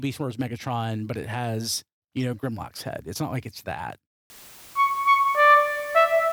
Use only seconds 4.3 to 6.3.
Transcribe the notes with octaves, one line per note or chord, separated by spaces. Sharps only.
C#6
C#6
D5
E5